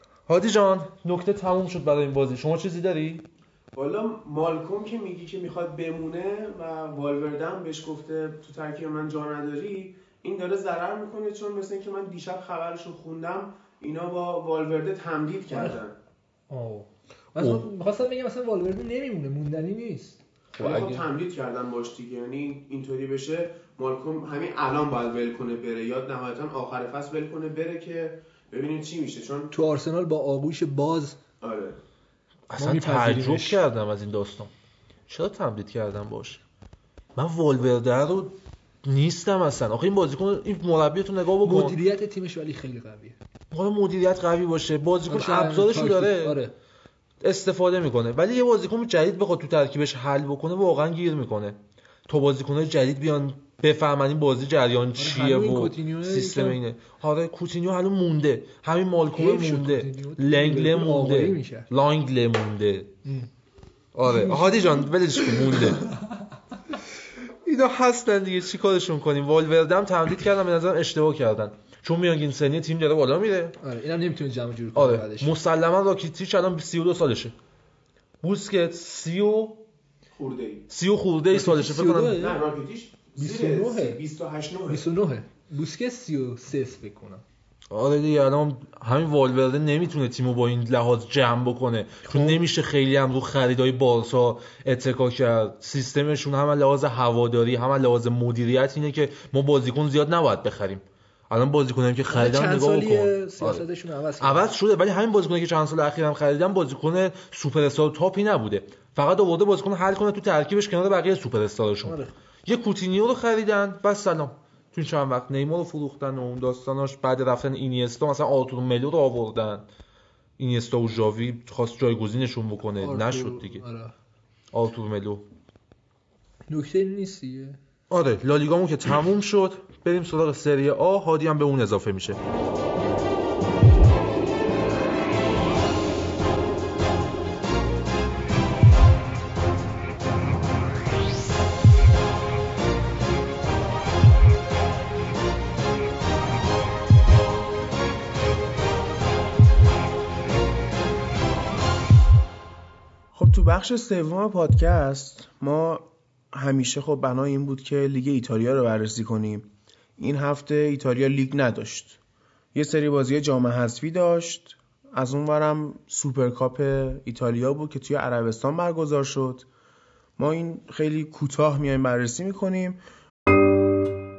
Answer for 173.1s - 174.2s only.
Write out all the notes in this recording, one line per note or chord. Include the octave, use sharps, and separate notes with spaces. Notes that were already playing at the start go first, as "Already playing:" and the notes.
G2 G4 D#6 C7 D#7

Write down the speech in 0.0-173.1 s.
هادی جان نکته تموم شد برای این بازی. شما چیزی داری؟ والا مالکوم که میگی که می‌خواد بمونه و والورده هم بهش گفته تو ترکیب من جا نداری این داره ضرر می‌کنه چون مثل اینکه من دیشب خبرشو خوندم اینا با والورده تمدید کردن. مثلا می‌خواستم بگم مثلا والورده نمیمونه موندنی نیست. خب خب اگه- تمدید کردن باش دیگه. یعنی اینطوری بشه. مالکوم همین الان باید ول کنه بره. یا نهایتا آخر فصل ول کنه بره که ببینیم چی میشه. چون تو آرسنال با آغوش باز آره. اصلا. تعجب کردم از این داستان. چرا تمدید کردم باش؟ من والورده رو نیستم اصلا. آخه این بازیکن این مربی تو نگاه بکن. مدیریت تیمش ولی خیلی قویه. حالا مدیریت قوی باشه. بازیکن ابزارشو تاکتیک- داره. آره. استفاده می‌کنه. ولی یه بازیکن جدید بخواد تو ترکیبش حل بکنه واقعا گیر می‌کنه. تو بازیکنای جدید بیان بفهمن این بازی جریان چیه و سیستم اینه. آره کوتینیو هنوز مونده. همین مالکوم مونده. لنگله مونده. لانگله مونده. آره. هادی جان ولش مونده. اینا هستن دیگه. چی کارشون کنیم؟ والورده هم تمدید کردن به نظرم اشتباه کردن. چون میانگین سنی تیم داره بالا میره. آره اینم نمی‌تونه جمع جور کنه آره. بعدش. مسلما راکیتیچ الان 32 سالشه. بوسکت 30 و خورده ای 30 و خورده ای سالشه. فکر کنم 32 نه راکیتیش 29 28 9 29 بوسکه 33 فکر کنم آره دیگه الان همین والورده نمی‌تونه تیمو با این لحاظ جمع بکنه. چون نمیشه خیلی هم رو خریدای بارسا اتکا کرد. سیستمشون هم لحاظ هواداری هم از لحاظ مدیریت اینه که ما بازیکن زیاد نباید بخریم. الان بازیکنایی که خریدن نگاه سالی کن آره. سیاستشون عوض عوض شده. ولی همین بازیکنی که چند سال اخیر هم خریدن بازیکن سوپر استار تاپی نبوده. فقط آورده بازیکن حل کنه تو ترکیبش کنار بقیه سوپر استارشون آره. یه کوتینیو رو خریدن والسلام. تو چند وقت نیمار رو فروختن و اون داستاناش بعد رفتن اینیستا مثلا آرتور ملو رو آوردن. اینیستا و ژاوی خواست جایگزینشون بکنه. آرتور- نشد دیگه. آره. آرتور ملو. نکته نیست دیگه. آره لالیگامون که تموم شد. بریم سراغ سری آ. هادی هم به اون اضافه میشه. بخش سوم پادکست ما همیشه خب بنا این بود که لیگ ایتالیا رو بررسی کنیم. این هفته ایتالیا لیگ نداشت. یه سری بازی جام حذفی داشت. از اون ورم سوپرکاپ ایتالیا بود که توی عربستان برگزار شد. ما این خیلی کوتاه میایم بررسی می‌کنیم